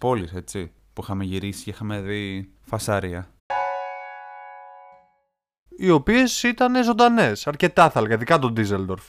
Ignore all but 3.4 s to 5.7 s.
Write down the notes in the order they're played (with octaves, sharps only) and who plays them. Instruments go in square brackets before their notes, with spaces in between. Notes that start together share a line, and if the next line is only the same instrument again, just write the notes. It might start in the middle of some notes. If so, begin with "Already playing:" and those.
[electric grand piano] C#5 F#5 G#5 A5 B5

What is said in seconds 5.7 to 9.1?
Οι οποίες ήταν ζωντανές. Αρκετά θα έλεγα, ειδικά τον Ντίσελντορφ.